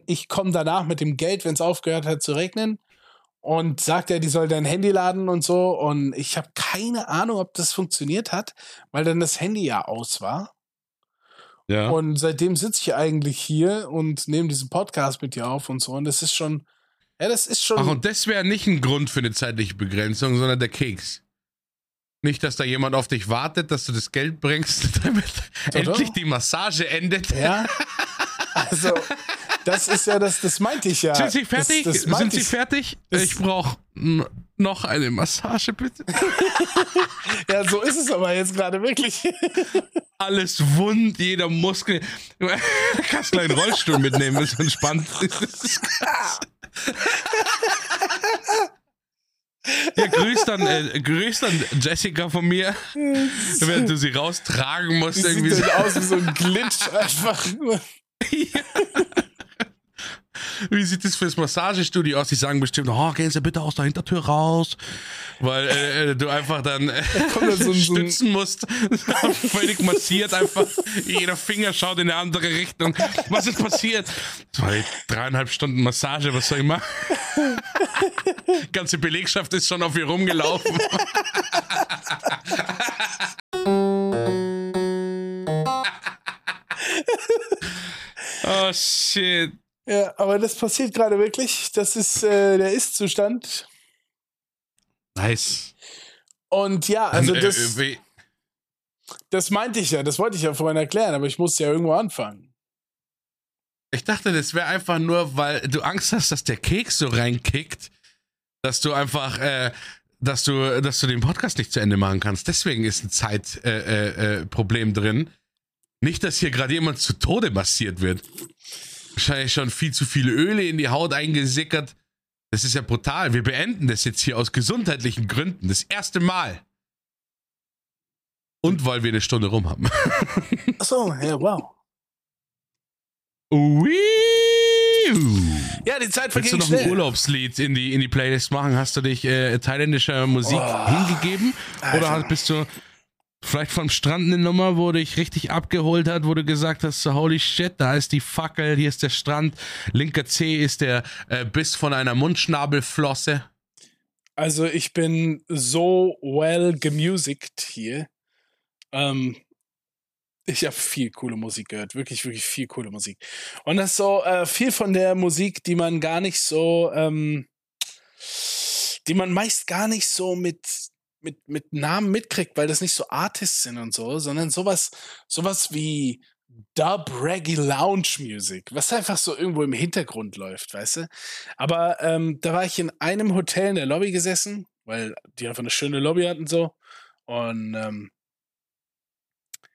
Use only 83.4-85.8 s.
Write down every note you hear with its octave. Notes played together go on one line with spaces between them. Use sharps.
F#4
G3
A#2
F#3
F#3
D#3
C4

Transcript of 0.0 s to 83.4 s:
ich komme danach mit dem Geld, wenn es aufgehört hat zu regnen. Und sagt er, die soll dein Handy laden und so. Und ich habe keine Ahnung, ob das funktioniert hat, weil dann das Handy ja aus war. Ja. Und seitdem sitze ich eigentlich hier und nehme diesen Podcast mit dir auf und so. Und das ist schon, ja, das ist schon. Ach, und das wäre nicht ein Grund für eine zeitliche Begrenzung, sondern der Keks. Nicht, dass da jemand auf dich wartet, dass du das Geld bringst, damit so endlich die Massage endet. Ja. Also, das ist ja das, das meinte ich ja. Sind Sie fertig? Das, das Sind Sie fertig? Ich brauche noch eine Massage, bitte. ja, so ist es aber jetzt gerade wirklich alles wund, jeder Muskel. Du kannst einen Rollstuhl mitnehmen, ist entspannt. Ja, grüß dann, äh, grüß dann Jessica von mir, wenn du sie raustragen musst. Die irgendwie sieht so. aus wie so ein Glitch einfach. Ja. Wie sieht das fürs Massagestudio aus? Die sagen bestimmt, oh, gehen Sie bitte aus der Hintertür raus, weil äh, äh du einfach dann äh, so stützen musst. Völlig massiert einfach. Jeder Finger schaut in eine andere Richtung. Was ist passiert? Zwei, dreieinhalb Stunden Massage, was soll ich machen? Ganze Belegschaft ist schon auf ihr rumgelaufen.